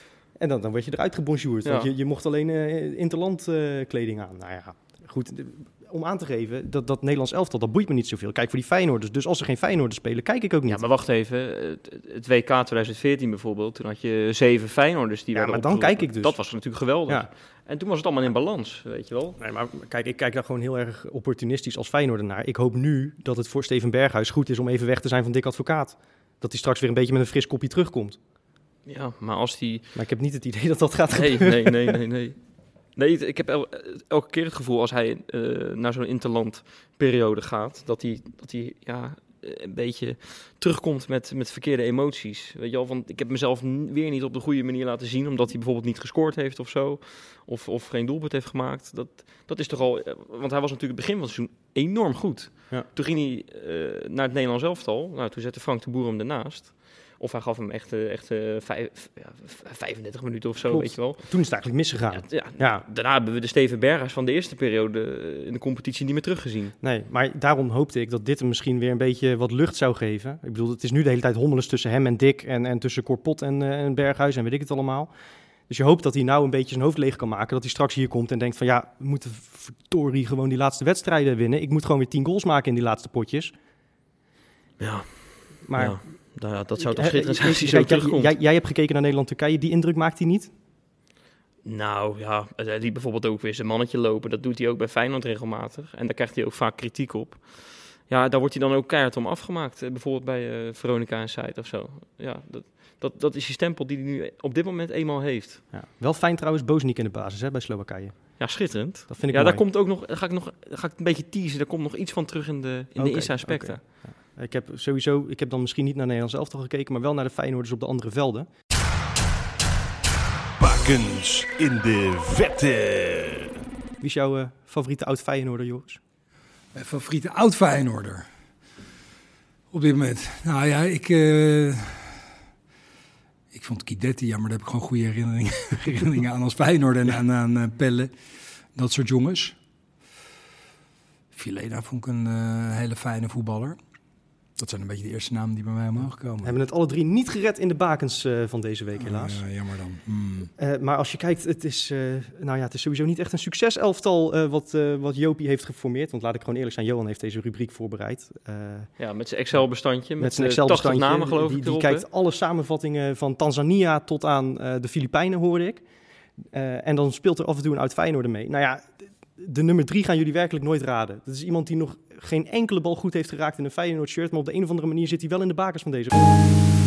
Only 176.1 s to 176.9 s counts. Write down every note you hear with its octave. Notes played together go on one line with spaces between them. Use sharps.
G2 D#3 G#3 G#5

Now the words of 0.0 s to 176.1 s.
En dan, dan werd je eruit gebonjourd, want je, je mocht alleen eh, interland eh, kleding aan. Nou ja, goed. Om aan te geven, dat, dat Nederlands elftal, dat boeit me niet zoveel. Kijk voor die Feyenoorders. Dus als er geen Feyenoorders spelen, kijk ik ook niet. Ja, maar wacht even. Het, het WK 2014 bijvoorbeeld, toen had je zeven Feyenoorders die Ja, werden maar dan kijk ik dus. Dat was natuurlijk geweldig. Ja. En toen was het allemaal in balans, weet je wel. Nee, maar kijk, ik kijk daar gewoon heel erg opportunistisch als Feyenoorder naar. Ik hoop nu dat het voor Steven Berghuis goed is om even weg te zijn van Dick Advocaat. Dat hij straks weer een beetje met een fris kopje terugkomt. Ja, maar als die... Maar ik heb niet het idee dat dat gaat Nee, gebeuren. nee, nee, nee, nee. Nee, ik heb el- elke keer het gevoel als hij eh, naar zo'n interlandperiode gaat, dat hij, dat hij ja, een beetje terugkomt met, met verkeerde emoties. Weet je wel, van ik heb mezelf weer niet op de goede manier laten zien, omdat hij bijvoorbeeld niet gescoord heeft of zo, of, of geen doelpunt heeft gemaakt. Dat, dat is toch al, eh, want hij was natuurlijk het begin van het seizoen enorm goed. Ja. Toen ging hij eh, naar het Nederlands elftal, nou, toen zette Frank de Boer hem ernaast. Of hij gaf hem echt, eh, echt eh, vijf, ja, v- 35 minuten of zo, Klopt. weet je wel. Toen is het eigenlijk misgegaan. Ja, ja, Daarna hebben we de Steven Berghuis van de eerste periode eh, in de competitie niet meer teruggezien. nee, maar daarom hoopte ik dat dit hem misschien weer een beetje wat lucht zou geven. Ik bedoel, het is nu de hele tijd hommeles tussen hem en Dick en, en tussen Corpot en, en Berghuis en weet ik het allemaal. Dus je hoopt dat hij nou een beetje zijn hoofd leeg kan maken. Dat hij straks hier komt en denkt van ja, we moeten verdorie gewoon die laatste wedstrijden winnen. Ik moet gewoon weer tien goals maken in die laatste potjes. Ja, Maar ja, nou ja, dat zou toch Eh, schitterend eh, zijn als hij jij- zo terugkomt. Jij, jij hebt gekeken naar Nederland-Turkije. Die indruk maakt hij niet? Nou ja, hij liet bijvoorbeeld ook weer zijn mannetje lopen. Dat doet hij ook bij Feyenoord regelmatig. En daar krijgt hij ook vaak kritiek op. Ja, daar wordt hij dan ook keihard om afgemaakt. Eh, Bijvoorbeeld bij eh, Veronica en Site of zo. Ja, dat, dat, dat is die stempel die hij nu op dit moment eenmaal heeft. Ja. Wel fijn trouwens, Boznik in de basis hè, bij Slowakije. Ja, schitterend. Dat vind ik Ja, daar komt ook nog, ga ik nog, ga ik een beetje teasen. Daar komt nog iets van terug in de, in de Insta Specta. oké. Ik heb sowieso, ik heb dan misschien niet naar Nederlands elftal gekeken, maar wel naar de Feyenoorders op de andere velden. Bakens in de vette. Wie is jouw eh, favoriete oud Feyenoorder, Joris? Mijn favoriete oud Feyenoorder. Op dit moment. Nou ja, ik... eh, ik vond Kidetti, ja, maar daar heb ik gewoon goede herinneringen, herinneringen aan als Feyenoorder en aan, aan eh, Pelle. Dat soort jongens. Filena vond ik een hele fijne voetballer. Dat zijn een beetje de eerste namen die bij mij omhoog komen. We hebben het alle drie niet gered in de bakens eh, van deze week, helaas. Ja, jammer dan. Hmm. Eh, maar als je kijkt, het is, eh, nou ja, het is sowieso niet echt een succeselftal eh, wat, eh, wat Jopie heeft geformeerd. Want laat ik gewoon eerlijk zijn, Johan heeft deze rubriek voorbereid. Eh, Ja, met zijn Excel-bestandje. Met, met zijn 80 Excel-bestandje. namen geloof die, ik die erop, kijkt alle samenvattingen van Tanzania tot aan eh, de Filipijnen, hoorde ik. Eh, en dan speelt er af en toe een oud Feyenoorder mee. Nou ja, de nummer drie gaan jullie werkelijk nooit raden. Dat is iemand die nog geen enkele bal goed heeft geraakt in een Feyenoord shirt. Maar op de een of andere manier zit hij wel in de bakers van deze